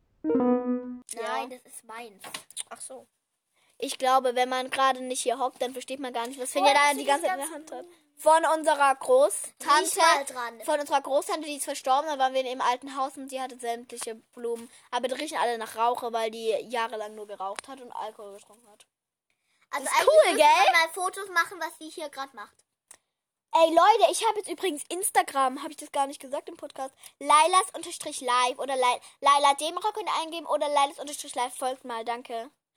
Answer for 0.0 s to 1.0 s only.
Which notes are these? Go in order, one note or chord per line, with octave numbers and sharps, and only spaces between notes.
D#4
A#4
C4
B3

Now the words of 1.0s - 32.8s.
Nein, das ist meins. Ach so. Ich glaube, wenn man gerade nicht hier hockt, dann versteht man gar nicht, was Finja Woher da die ganze Zeit in der Hand hat. Von unserer Großtante. dran. Von unserer Großtante, die ist verstorben, da waren wir in ihrem alten Haus und sie hatte sämtliche Blumen. Aber die riechen alle nach Rauche, weil die jahrelang nur geraucht hat und Alkohol getrunken hat. Also ist eigentlich cool, gell? wir mal Fotos machen, was sie hier gerade macht. Ey Leute, ich habe jetzt übrigens Instagram, habe ich das gar nicht gesagt im Podcast. Lailas unterstrich live oder Lai- Laila Demra könnt ihr eingeben oder Lailas unterstrich live folgt mal, danke.